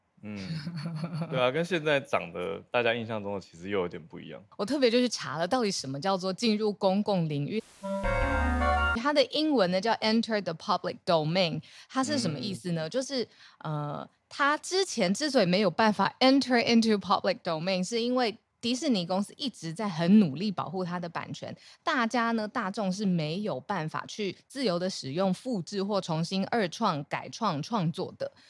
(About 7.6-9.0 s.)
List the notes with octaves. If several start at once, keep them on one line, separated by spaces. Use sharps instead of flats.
G3
D1 C5 C#5 F5 A#5
D2 C#4
B3
D5 F5 F#5 C#6
A#5 F6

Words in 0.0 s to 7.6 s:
嗯，对啊，跟现在长得大家印象中的其实又有点不一样。我特别就去查了，到底什么叫做进入公共领域？